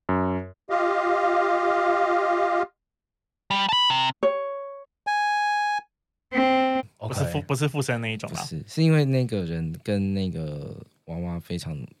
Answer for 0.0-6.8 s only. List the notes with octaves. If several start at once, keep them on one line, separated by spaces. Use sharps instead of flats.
F#2
F4 G4 D#5 F5
G3
A5 B5
C3
C#5
G#5
C4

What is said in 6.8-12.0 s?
不是附不是附身那一种啦，是是因为那个人跟那个娃娃非常。